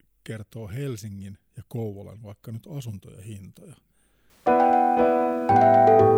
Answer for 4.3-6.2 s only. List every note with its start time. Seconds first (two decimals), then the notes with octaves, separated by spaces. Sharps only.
4.46 B3 E4 B4 D5 F#5
4.60 G5
4.73 F#5
4.97 B3 E4 B4 D5
5.49 A2 G3 B3 G5
5.56 F#5
5.61 E5
5.74 G5
5.87 A4
5.99 A2 G3 B3 G4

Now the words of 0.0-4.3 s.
kertoo Helsingin ja Kouvolan vaikka nyt asuntoja hintoja,